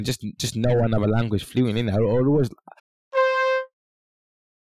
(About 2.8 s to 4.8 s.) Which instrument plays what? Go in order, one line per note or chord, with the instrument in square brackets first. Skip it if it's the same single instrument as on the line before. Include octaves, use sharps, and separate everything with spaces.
[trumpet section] C5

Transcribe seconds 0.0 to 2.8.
Just just know another language fluently. I'd always